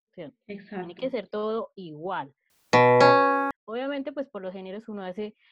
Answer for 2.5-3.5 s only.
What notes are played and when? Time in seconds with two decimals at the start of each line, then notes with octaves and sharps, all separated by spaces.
2.73 B2
3.00 C#4